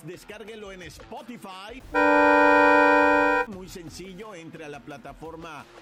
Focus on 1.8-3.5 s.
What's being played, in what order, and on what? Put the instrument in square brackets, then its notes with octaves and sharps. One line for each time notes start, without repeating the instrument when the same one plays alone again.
[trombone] D4 [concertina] A#4 B4 G5